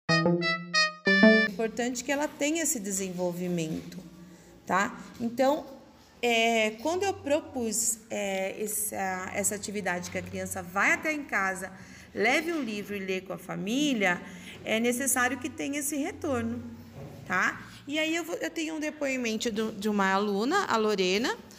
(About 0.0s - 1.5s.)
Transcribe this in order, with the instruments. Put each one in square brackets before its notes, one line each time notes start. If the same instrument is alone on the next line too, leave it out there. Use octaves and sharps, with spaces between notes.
[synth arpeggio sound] E3 [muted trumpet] D#5
[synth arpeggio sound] F3
[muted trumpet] E5
D#5
[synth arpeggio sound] G3 [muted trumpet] D5
[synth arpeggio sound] A3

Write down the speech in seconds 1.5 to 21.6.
importante que ela tenha esse desenvolvimento, tá? Então é, quando eu propus é, essa, essa atividade que a criança vai até em casa, leve um livro e lê com a família, é necessário que tenha esse retorno, tá? E aí eu, vou, eu tenho um depoimento do, de uma aluna, a Lorena,